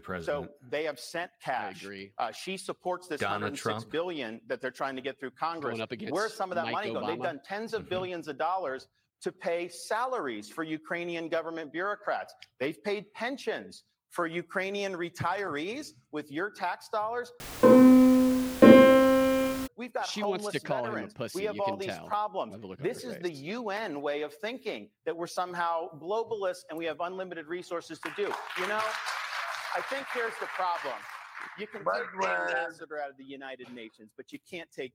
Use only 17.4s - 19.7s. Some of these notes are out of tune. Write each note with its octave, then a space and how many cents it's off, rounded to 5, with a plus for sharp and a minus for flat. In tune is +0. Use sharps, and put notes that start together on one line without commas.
C4 -35
C4 +15